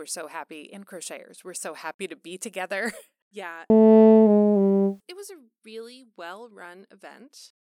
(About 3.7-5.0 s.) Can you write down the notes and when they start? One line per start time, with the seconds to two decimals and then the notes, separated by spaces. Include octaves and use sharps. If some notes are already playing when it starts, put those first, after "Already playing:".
Already playing: A3
4.27 G#3
4.56 G3